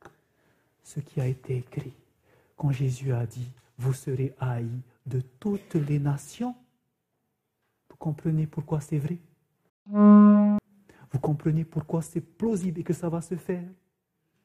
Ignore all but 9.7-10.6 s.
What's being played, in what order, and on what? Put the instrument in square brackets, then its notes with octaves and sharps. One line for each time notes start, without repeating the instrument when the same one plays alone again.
[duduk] G#3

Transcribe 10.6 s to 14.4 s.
Vous comprenez pourquoi c'est plausible et que ça va se faire?